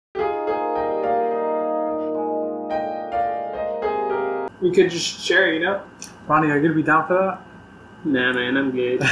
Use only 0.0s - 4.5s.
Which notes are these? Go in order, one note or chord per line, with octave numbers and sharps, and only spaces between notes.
G4
D#4 F4 G#4
A#3 G#4 C5
G3 D#5 G5
A#3 D5 F5
D#4
D#4
A#2
G#3
F4
D4 D#5 G5
D4
D5 F5
G#3
A#3 C5 D#5
C3 G#4 C5
A#3 G4 A#4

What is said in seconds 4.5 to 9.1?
We could just share, you know. Ronnie, are you gonna be down for that? Nah, man, I'm good.